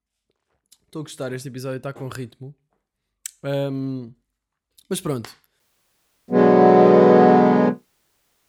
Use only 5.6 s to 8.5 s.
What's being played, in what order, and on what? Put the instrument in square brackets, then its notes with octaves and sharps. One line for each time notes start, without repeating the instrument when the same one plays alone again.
[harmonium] B2 D3 F#3 G#3 B3